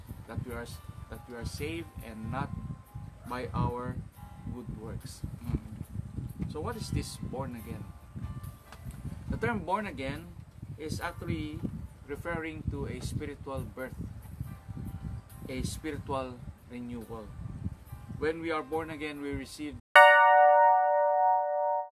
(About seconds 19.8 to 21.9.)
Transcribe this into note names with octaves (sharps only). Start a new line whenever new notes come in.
D5 F#5 A#5